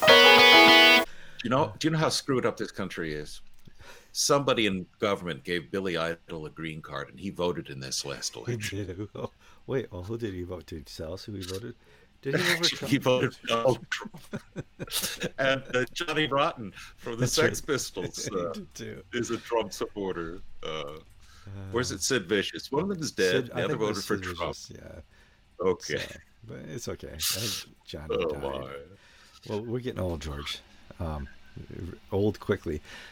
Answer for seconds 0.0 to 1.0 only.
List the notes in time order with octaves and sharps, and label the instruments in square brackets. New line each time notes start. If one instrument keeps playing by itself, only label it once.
[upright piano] D#5
[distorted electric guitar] B3 [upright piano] A#4 C#5
[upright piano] G#4 B4
[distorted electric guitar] B3
[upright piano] E4 G#4
[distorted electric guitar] B3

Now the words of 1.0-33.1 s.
Do you know? Do you know how screwed up this country is? Somebody in government gave Billy Idol a green card, and he voted in this last election. Oh, wait, well, who did he vote? Did he tell us who he voted? Did he He voted Donald Trump. and uh, Johnny Rotten from the That's Sex right. Pistols uh, is a Trump supporter. Uh, where's it Sid Vicious? One of them is dead. Sid, the other voted for Sid Trump. Vicious, yeah. Okay. So, but it's okay. Johnny oh, died. My. Well, we're getting old, George. Um, old quickly.